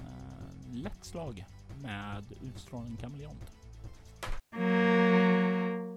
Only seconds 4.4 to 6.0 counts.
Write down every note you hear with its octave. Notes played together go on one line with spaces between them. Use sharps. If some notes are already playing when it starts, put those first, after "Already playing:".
F#3 A#3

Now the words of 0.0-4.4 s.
lätt slag med utstrålning kameleont.